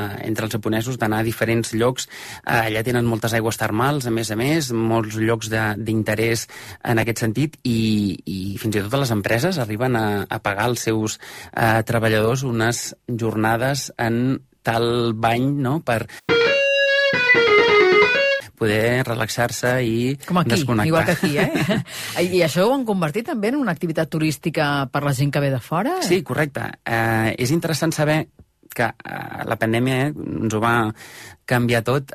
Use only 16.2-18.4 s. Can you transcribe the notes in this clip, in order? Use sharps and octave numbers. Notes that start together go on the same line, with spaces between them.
A#4
B4
C#5
B4
A#4
G#4
A#4
G#4
F#4
G#4
B4
C#5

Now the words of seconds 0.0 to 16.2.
entre els japonesos d'anar a diferents llocs. Eh, allà tenen moltes aigües termals, a més a més, molts llocs d'interès en aquest sentit i, i fins i tot les empreses arriben a, a pagar als seus eh, treballadors unes jornades en tal bany no? per